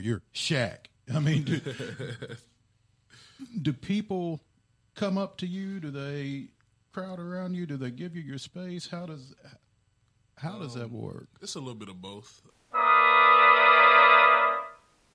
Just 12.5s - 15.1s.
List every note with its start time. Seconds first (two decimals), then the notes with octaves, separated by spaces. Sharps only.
12.74 A#3 C#4 B4 D5 E5 D#6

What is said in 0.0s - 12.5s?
You're Shaq. I mean, do, do people come up to you? Do they crowd around you? Do they give you your space? How does how does um, that work? It's a little bit of both.